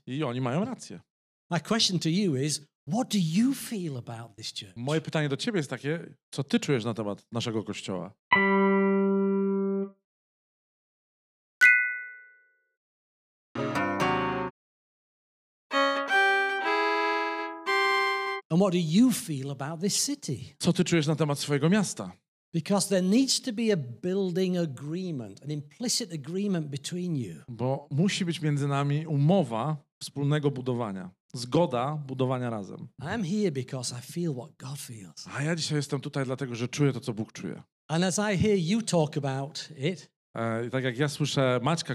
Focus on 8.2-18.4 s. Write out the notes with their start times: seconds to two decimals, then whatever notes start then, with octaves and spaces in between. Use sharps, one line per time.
8.33 G3 B5
11.61 F#6 B6 C7 D#7
13.55 A#2 C#3 D#4
13.75 G2 C4 F4
14.00 D#2 C3 F#3 D4 F#5
15.71 C#4 D#5
16.08 G4 G5
16.61 E4 G#4
17.66 G4 C6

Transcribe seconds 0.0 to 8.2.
I oni mają rację. My question to you is, what do you feel about this church? Moje pytanie do ciebie jest takie, co ty czujesz na temat naszego kościoła?